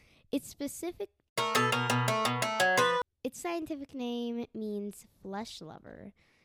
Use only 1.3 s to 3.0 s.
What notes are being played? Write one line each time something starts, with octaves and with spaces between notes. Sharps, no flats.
A3 A#4
B2 A4
B2 A#4
B2
A3
B2
A3
F#3
F3 B4